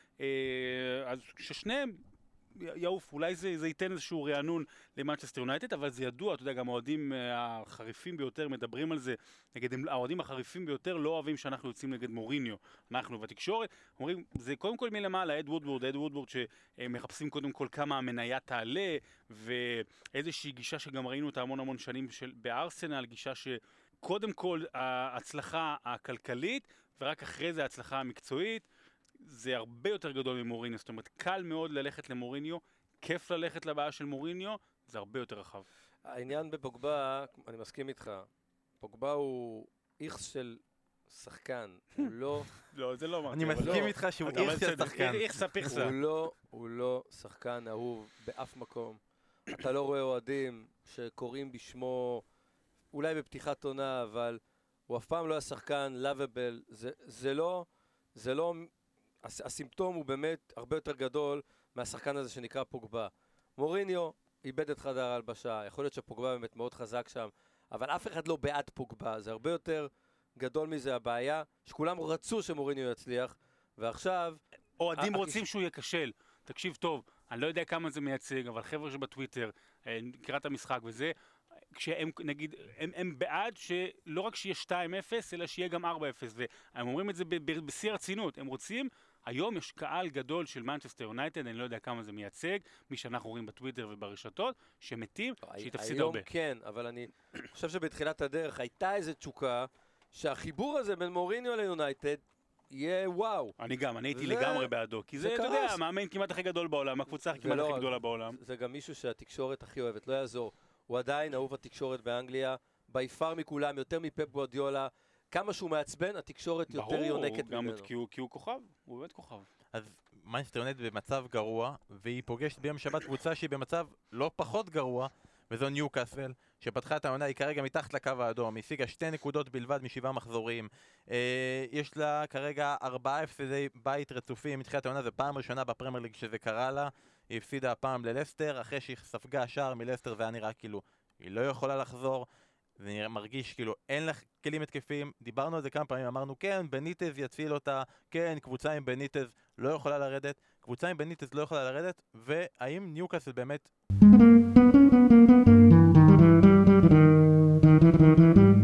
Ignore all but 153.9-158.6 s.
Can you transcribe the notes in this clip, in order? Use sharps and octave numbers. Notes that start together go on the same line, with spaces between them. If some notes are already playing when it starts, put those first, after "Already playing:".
Already playing: G2
G#3
B3
A#3
B3
C#4
B3
A#3
B3
G2 A#3
E3
D#3
G3
E3
G3
G3
E3
D#3
D#3
E3
E3
D#3
E3
G#2 G3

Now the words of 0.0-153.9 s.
אה, אז ששניהם... יעוף, אולי זה, זה ייתן איזשהו רענון למנצ'סטר יונייטד, אבל זה ידוע, אתה יודע, גם האוהדים אה, החריפים ביותר מדברים על זה, נגד האוהדים החריפים ביותר לא אוהבים שאנחנו יוצאים נגד מוריניו, אנחנו בתקשורת, אומרים, זה קודם כל מלמעלה, אד וודוורד, אד וודוורד שמחפשים קודם כל כמה המניה תעלה, ואיזושהי גישה שגם ראינו אותה המון המון שנים של, בארסנל, גישה שקודם כל ההצלחה הכלכלית, ורק אחרי זה ההצלחה המקצועית. זה הרבה יותר גדול ממוריניו, זאת אומרת, קל מאוד ללכת למוריניו, כיף ללכת לבעיה של מוריניו, זה הרבה יותר רחב. העניין בפוגבה, אני מסכים איתך, פוגבה הוא איכס של שחקן, הוא לא, לא, זה לא אמרתי. אני מסכים לא. איתך שהוא איכס של שחקן. איכסה פיכסה. הוא לא, הוא לא שחקן אהוב באף מקום. אתה לא רואה אוהדים שקוראים בשמו אולי בפתיחת עונה, אבל הוא אף פעם לא היה שחקן לאביבל. זה, זה לא, זה לא, הס, הסימפטום הוא באמת הרבה יותר גדול מהשחקן הזה שנקרא פוגבה. מוריניו איבד את חדר ההלבשה, יכול להיות שפוגבה באמת מאוד חזק שם, אבל אף אחד לא בעד פוגבה, זה הרבה יותר גדול מזה הבעיה, שכולם רצו שמוריניו יצליח, ועכשיו... אוהדים רוצים שהוא ייכשל. תקשיב טוב, אני לא יודע כמה זה מייצג, אבל חבר'ה שבטוויטר, אה, לקראת המשחק וזה, כשהם, נגיד, הם, הם בעד שלא רק שיהיה 2-0, אלא שיהיה גם 4-0, והם אומרים את זה בשיא הרצינות, הם רוצים, היום יש קהל גדול של מנצ'סטר יונייטד, אני לא יודע כמה זה מייצג, מי שאנחנו רואים בטוויטר וברשתות, שמתים, שהיא תפסיד היום הרבה. כן, אבל אני חושב שבתחילת הדרך הייתה איזו תשוקה שהחיבור הזה בין מוריניו ליונייטד יהיה וואו. אני גם, אני הייתי לגמרי בעדו, כי זה אתה. יודע, המאמן כמעט הכי גדול בעולם, הקבוצה כמעט הכי גדולה בעולם. זה גם מישהו שהתקשורת הכי אוהבת, לא יעזור. הוא עדיין אהוב התקשורת באנגליה, בי פאר מכולם, יותר מפפ גואדיולה. כמה שהוא מעצבן, התקשורת יותר ברור, יונקת גם ממנו. כי הוא, כי הוא כוכב, הוא באמת כוכב. אז מנצ'סטר יונייטד במצב גרוע, והיא פוגשת ביום שבת קבוצה שהיא במצב לא פחות גרוע, וזו ניוקאסל, שפתחה את העונה, היא כרגע מתחת לקו האדום, היא השיגה שתי נקודות בלבד משבעה מחזורים. אה, יש לה כרגע ארבעה הפסדי בית רצופים מתחילת העונה, זו פעם ראשונה בפרמייר ליג שזה קרה לה. היא הפסידה הפעם ללסטר, אחרי שהיא ספגה שער מלסטר זה היה נראה כאילו היא לא יכולה לחזור. זה נראה- מרגיש כאילו אין לך כלים התקפיים, דיברנו על זה כמה פעמים, אמרנו כן, בניטז יציל אותה, כן, קבוצה עם בניטז לא יכולה לרדת, קבוצה עם בניטז לא יכולה לרדת, והאם ניוקאסל באמת